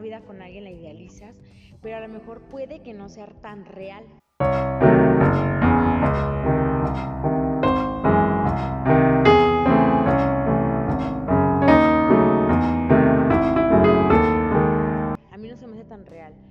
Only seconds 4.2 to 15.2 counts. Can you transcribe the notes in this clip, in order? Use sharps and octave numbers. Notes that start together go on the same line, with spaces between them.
C2 C#5
C3 D#3 F#3 A3
F#1
E2 C#3
C#2
C3 D#3
C2
C3 D#3
G#1 C5
F#2 E3 G#3
C2
C3 D#3
E2 G#4
C#3 E3 A3 C4
C2 C#4
C3 E3 A3
G#1
F#2 C#3
C#4
D#2 D#4
C#3 F#3 A3
E2
C3 D#3 A3
G#1 E4
E4
F#2 C#3 F#3 A3
G#4
D#2 A4
D#3 G#3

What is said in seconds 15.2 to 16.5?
A mí no se me hace tan real,